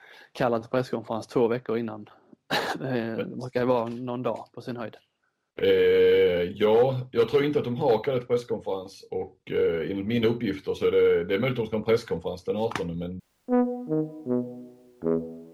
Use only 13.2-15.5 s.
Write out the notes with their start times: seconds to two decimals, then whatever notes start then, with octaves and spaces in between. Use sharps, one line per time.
13.50 B3
13.89 D#3
14.27 B2
15.04 E2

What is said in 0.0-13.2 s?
kallar till presskonferens två veckor innan. det brukar ju vara någon dag på sin höjd. Eh, ja, jag tror inte att de har kallat presskonferens och eh, enligt mina uppgifter så är det, det är möjligt att de ska ha en presskonferens den 18 men